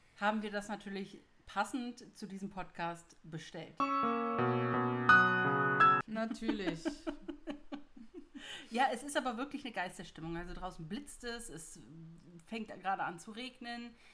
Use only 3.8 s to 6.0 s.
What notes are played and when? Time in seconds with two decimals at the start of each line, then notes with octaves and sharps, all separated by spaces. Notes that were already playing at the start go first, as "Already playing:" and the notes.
Already playing: C#4 C#6 E6
4.03 A#3
4.38 B2
4.74 B2
5.09 F#3 D#6 F#6
5.45 C#3
5.80 E6 G#6